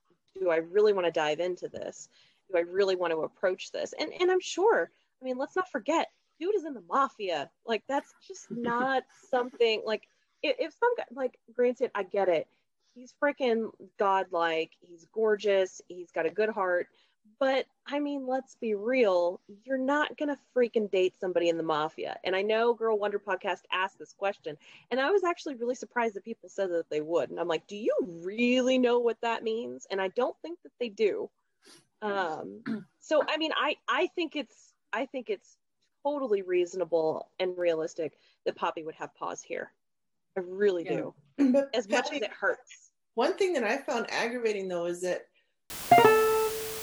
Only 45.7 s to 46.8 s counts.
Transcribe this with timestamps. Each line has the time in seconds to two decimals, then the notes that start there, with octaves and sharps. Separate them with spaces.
45.91 F5
45.98 A#4
46.04 A4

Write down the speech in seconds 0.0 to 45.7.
do I really want to dive into this? Do I really want to approach this? And and I'm sure, I mean, let's not forget, dude is in the mafia. Like that's just not something like if, if some guy, like, granted, I get it. He's freaking godlike. He's gorgeous. He's got a good heart. But I mean, let's be real. You're not going to freaking date somebody in the mafia. And I know Girl Wonder podcast asked this question. And I was actually really surprised that people said that they would. And I'm like, do you really know what that means? And I don't think that they do. Um, so, I mean, I, I think it's, I think it's totally reasonable and realistic that Poppy would have pause here. I really Yeah. do. But As much as it hurts. One thing that I found aggravating though is that